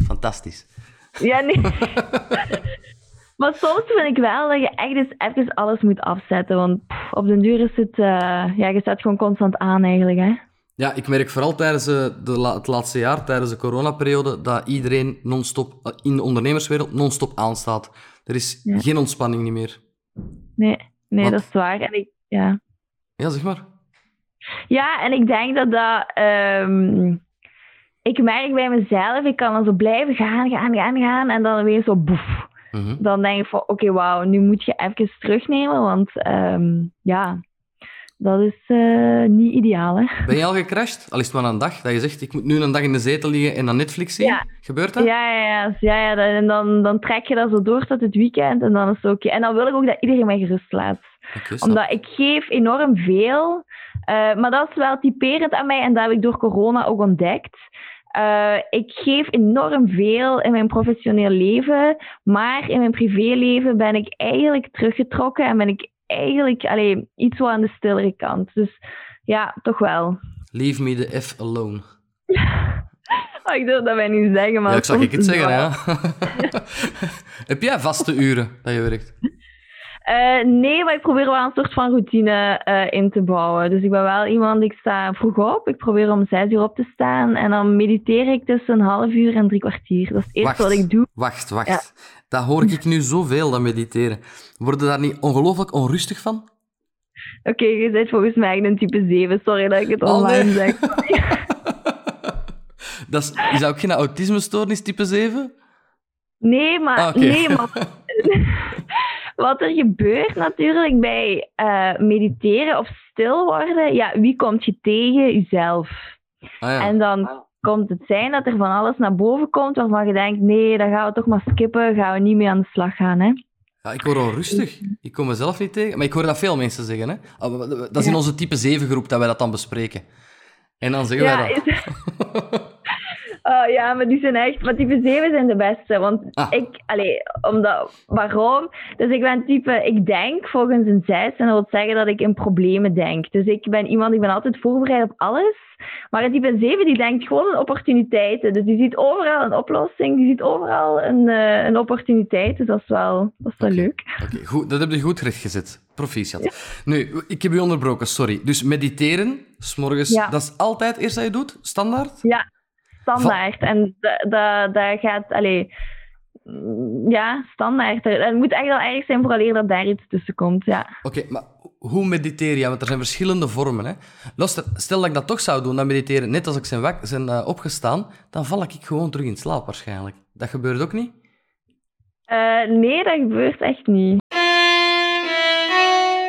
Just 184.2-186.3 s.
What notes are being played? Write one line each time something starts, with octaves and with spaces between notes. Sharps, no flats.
F4
E4
F#4